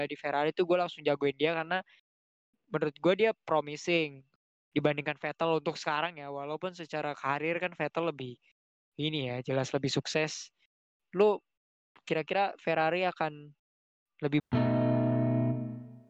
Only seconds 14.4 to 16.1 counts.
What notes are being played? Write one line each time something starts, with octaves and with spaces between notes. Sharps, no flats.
B2 A3 D#4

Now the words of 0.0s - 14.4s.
di Ferrari tuh gue langsung jagoin dia karena menurut gue dia promising dibandingkan Vettel untuk sekarang ya. Walaupun secara karir kan Vettel lebih ini ya jelas lebih sukses. Lu kira-kira Ferrari akan lebih